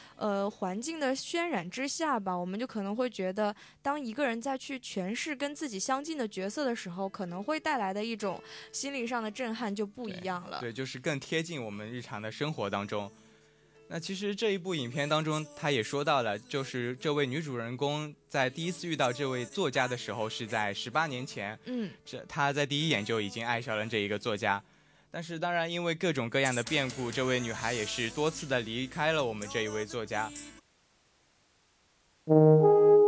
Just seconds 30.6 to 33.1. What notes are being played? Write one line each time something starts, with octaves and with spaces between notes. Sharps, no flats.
D#3
G#4